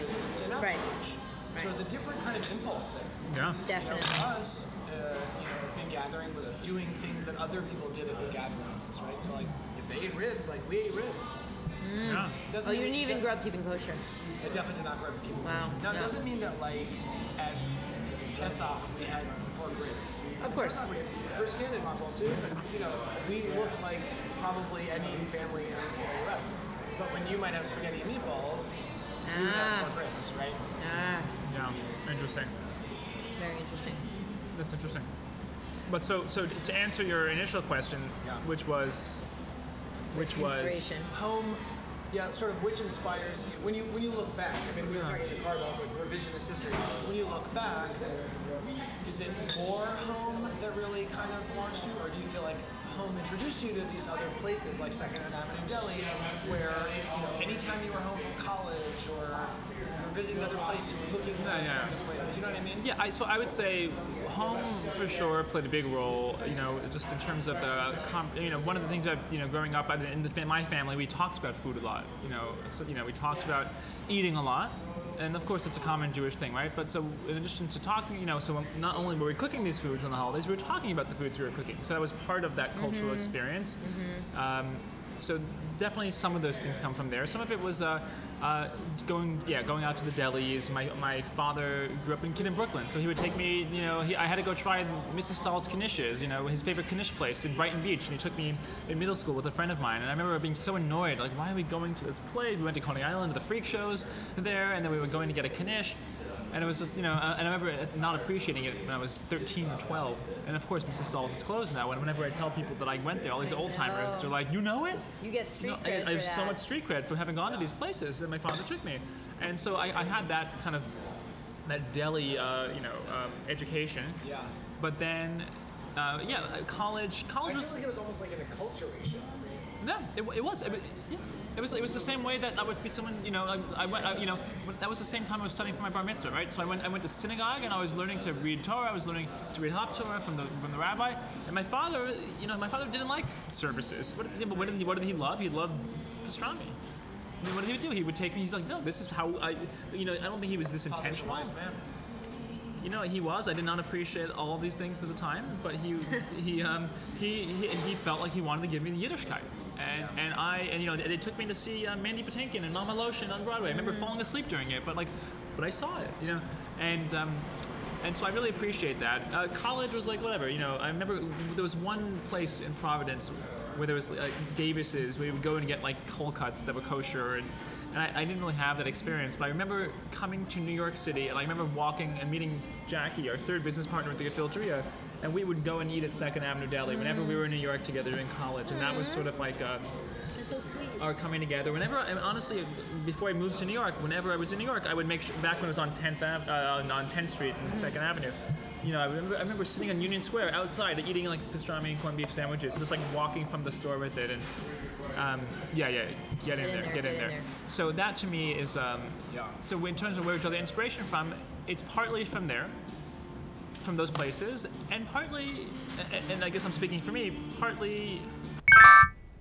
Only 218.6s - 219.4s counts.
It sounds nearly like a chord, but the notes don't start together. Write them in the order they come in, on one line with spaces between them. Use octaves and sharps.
C#7 G6 E6 A6 D6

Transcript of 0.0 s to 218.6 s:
they didn't stand out Right. so much. Right. So it's a different kind of impulse there. yeah. You know, Definitely. for us, uh, you know, big gathering was doing things that other people did at big gatherings, right? So like, if they ate ribs, like we ate ribs. yeah. Doesn't Oh, you mean- didn't even do- grow up keeping kosher. I definitely did not grow up keeping Wow, kosher. Now, it yeah. doesn't mean that like at Pesach we had pork ribs. Of course. We had brisket and matzo ball soup, and you know, we look like probably any family in the U.S. But when you might have spaghetti and meatballs, you would Ah. have pork ribs, right? Ah, Yeah. Interesting. very interesting. That's interesting. But so so to answer your initial question, Yeah. which was, which was home yeah sort of which inspires you when you when you look back i mean we were talking in the about revisionist history when you look back is it more home that really kind of launched you or do you feel like home introduced you to these other places like second and avenue deli where you know anytime you were home from college or you were visiting another place you were looking for Yeah, those yeah. kinds of flavors do you know what i mean Yeah, I, so I would say home for sure played a big role. You know, just in terms of the, com- you know, one of the things about you know growing up in the, my family, we talked about food a lot. You know, so, you know, we talked about eating a lot, and of course it's a common Jewish thing, right? But so in addition to talking, you know, so not only were we cooking these foods on the holidays, we were talking about the foods we were cooking. So that was part of that cultural experience. Um, so definitely some of those things come from there. Some of it was uh, uh, going, yeah, going out to the delis. My, my father grew up in kid in Brooklyn, so he would take me. You know, he, I had to go try Mrs. Stahl's knishes, you know, his favorite knish place in Brighton Beach, and he took me in middle school with a friend of mine. And I remember being so annoyed, like, why are we going to this place? We went to Coney Island to the freak shows there, and then we were going to get a knish. And it was just, you know, uh, and I remember not appreciating it when I was 13 or 12. And of course, Mrs. Stahl's is closed now. And whenever I tell people that I went there, all these old timers, they're like, "You know it?" You get street No, cred I, I for have so that. much street cred for having gone to these places that my father took me, and so I, I had that kind of that deli, uh, you know, um, education. Yeah. But then, uh, yeah, uh, college. I College feel was like it was almost like an acculturation. no, it, it was. It, was- yeah. It was, it was the same way that I would be someone, you know, I, I went, I, you know, that was the same time I was studying for my bar mitzvah, right? So I went, I went to synagogue and I was learning to read Torah, I was learning to read Haftorah from the, from the rabbi. And my father, you know, my father didn't like services. What, but what did he, what did he love? He loved pastrami. I mean, what did he do? He would take me, he's like, no, this is how I, you know, I don't think he was this intentional. Wise man. You know, he was. I did not appreciate all of these things at the time, but he he um, he, he he felt like he wanted to give me the Yiddishkeit, and and I and you know they took me to see uh, Mandy Patinkin and Mamaloshen on Broadway. I remember falling asleep during it, but like, but I saw it, you know, and. Um, and so I really appreciate that. Uh, college was like whatever, you know. I remember there was one place in Providence where there was like Davis's, where you would go and get like cold cuts that were kosher, and, and I, I didn't really have that experience. But I remember coming to New York City, and I remember walking and meeting Jackie, our third business partner at the Gefilteria, and we would go and eat at Second Avenue Deli whenever we were in New York together in college, and that was sort of like. Uh, It's so sweet. are coming together. Whenever, and honestly, before I moved to New York, whenever I was in New York, I would make sure, back when it was on 10th, Ave- uh, on- on 10th Street and 2nd Avenue. You know, I remember, I remember sitting on Union Square outside eating like pastrami and corned beef sandwiches, just like walking from the store with it. And um, yeah, yeah, get in, there, get, in, there. So that to me is, um, Yeah. so in terms of where we draw the inspiration from, it's partly from there, from those places, and partly, and, I guess I'm speaking for me, partly